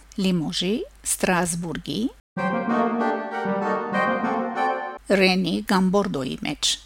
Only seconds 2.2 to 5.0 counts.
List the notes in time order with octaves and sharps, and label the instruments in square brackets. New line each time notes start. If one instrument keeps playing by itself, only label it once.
[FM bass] F#3 [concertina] G4 C5 G5
[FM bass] A#3
[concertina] A3 D#4 F#4 [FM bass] A#3
[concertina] A3 D4 G4
G4 A#4 F#5
[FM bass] G3
[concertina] A#3 D#4 F#4 A4
[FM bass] G3 [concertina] F#4 C5 D#5 G5
[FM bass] A#3
[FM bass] A#3 [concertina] C4 F#4 A4
[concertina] C4 F#4 A4 D5 G5